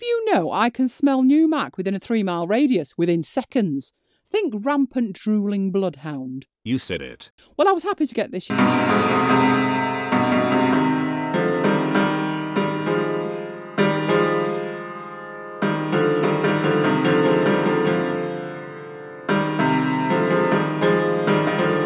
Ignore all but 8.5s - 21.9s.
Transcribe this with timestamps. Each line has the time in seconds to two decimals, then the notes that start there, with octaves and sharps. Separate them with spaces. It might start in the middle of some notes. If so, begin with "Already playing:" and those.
Already playing: G#2 C3
8.58 G2 B2
8.89 F2 G#2
9.10 G#2 C3
9.29 G#2 C3
10.12 G2 B2
10.32 G2 B2
10.52 G#2 C3
10.72 C3 D#3
11.34 D3 F3
11.64 D#3 G3
11.95 D#3 G3
12.56 D#3 G3
12.86 F3 G#3
13.78 D#3 G3
14.08 F3 G#3
15.62 D#3 G3
15.92 D3 F3
16.23 D#3 G3
16.44 D#3 G3
16.64 D3 F3
16.84 C3 D#3
17.04 D3 F3
17.25 F3 G#3
17.46 D#3 G3
17.66 D3 F3
17.86 D3 F3
19.29 D#3 G3
19.59 C3 D#3
20.10 D3 F3
20.30 F3 G#3
20.51 D#3 G3
20.81 F3 G#3
21.27 D#3 G3
21.47 D#3
21.58 D3 F3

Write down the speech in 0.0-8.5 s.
you know I can smell new Mac within a three mile radius, within seconds. Think rampant drooling bloodhound. You said it. Well, I was happy to get this